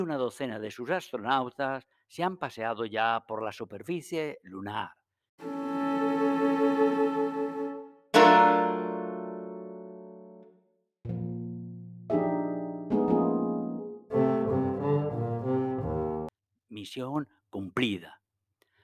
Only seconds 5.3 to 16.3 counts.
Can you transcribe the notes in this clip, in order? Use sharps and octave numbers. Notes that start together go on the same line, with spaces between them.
C#4 A4
F#3 A3 D4 F4 A#4
A#2 F3
F3 D4 D#4 G4 G#4 E5
G#3 A3 B3 D#4 G#4
F3 A#3 C4 C#4 F4 G#4
C3 A3
G2 C3
D3
A#2
C3
D#2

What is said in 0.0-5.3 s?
una docena de sus astronautas se han paseado ya por la superficie lunar.